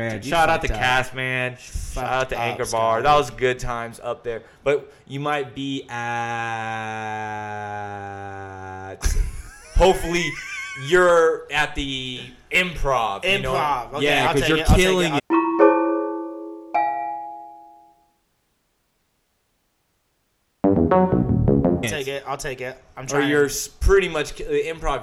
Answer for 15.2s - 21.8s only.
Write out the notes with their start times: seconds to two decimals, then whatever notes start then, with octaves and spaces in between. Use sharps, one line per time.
15.30 E4 F4 A#5 C#6
15.59 E4 G#4 C5 C#5 A5 D6
16.74 F5 G#5
20.64 G2
20.76 E2
20.91 F#3
21.12 B1
21.29 D#1
21.48 C#2
21.65 F2